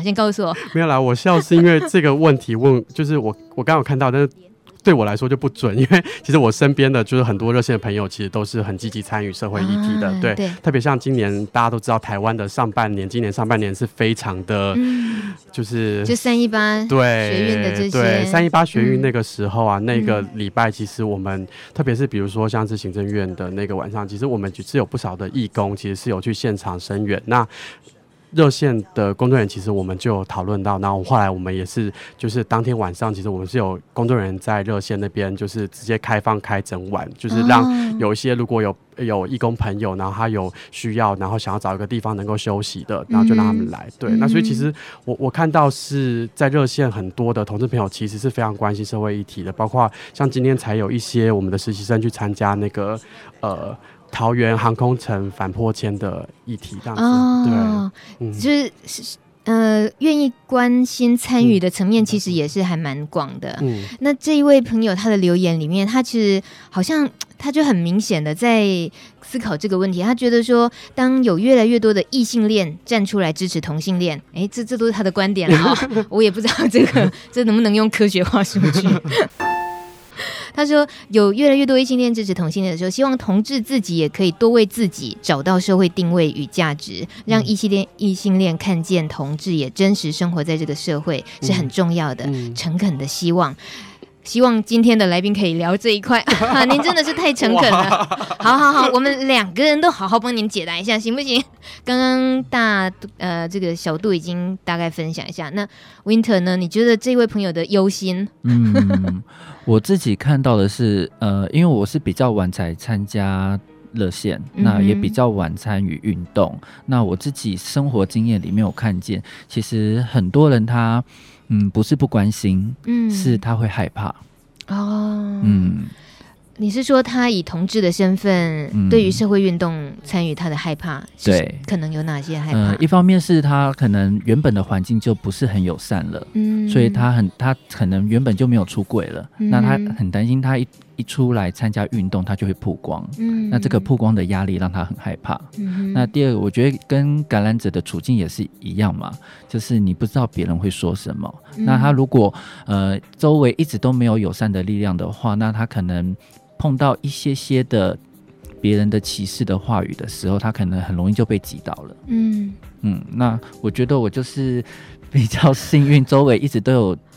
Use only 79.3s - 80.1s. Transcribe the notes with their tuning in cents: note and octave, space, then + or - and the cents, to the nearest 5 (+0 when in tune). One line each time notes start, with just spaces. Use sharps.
F4 +20 A5 +0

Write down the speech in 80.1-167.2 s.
他说，有越来越多异性恋支持同性恋的时候，希望同志自己也可以多为自己找到社会定位与价值，让异性恋异性恋看见同志也真实生活在这个社会是很重要的，诚恳的希望。希望今天的来宾可以聊这一块， 啊，您真的是太诚恳了。好好好，我们两个人都好好帮您解答一下，行不行？刚刚大呃这个小度已经大概分享一下，那 Winter 呢？你觉得这位朋友的忧心？嗯，我自己看到的是，呃，因为我是比较晚才参加热线，那也比较晚参与运动，嗯、那我自己生活经验里面有看见，其实很多人他。嗯，不是不关心，嗯，是他会害怕。哦，嗯，你是说他以同志的身份，嗯、对于社会运动参与，他的害怕，对，可能有哪些害怕？呃，一方面是他可能原本的环境就不是很友善了，嗯，所以他很他可能原本就没有出轨了，嗯、那他很担心他一。一出来参加运动，他就会曝光。嗯，那这个曝光的压力让他很害怕。嗯，那第二个，我觉得跟感染者的处境也是一样嘛，就是你不知道别人会说什么。嗯、那他如果呃周围一直都没有友善的力量的话，那他可能碰到一些些的别人的歧视的话语的时候，他可能很容易就被击倒了。嗯嗯，那我觉得我就是比较幸运， 周围一直都有